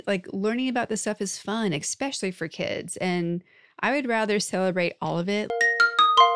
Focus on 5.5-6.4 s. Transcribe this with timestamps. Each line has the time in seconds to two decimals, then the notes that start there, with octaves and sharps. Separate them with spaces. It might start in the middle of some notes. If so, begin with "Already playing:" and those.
Already playing: A#4 F5
5.61 A#6
5.80 F6
5.99 D#6
6.17 A#4 F5 C6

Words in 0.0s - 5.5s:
like learning about this stuff is fun, especially for kids. And I would rather celebrate all of it,